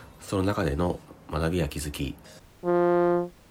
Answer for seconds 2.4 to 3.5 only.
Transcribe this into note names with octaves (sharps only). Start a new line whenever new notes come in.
F3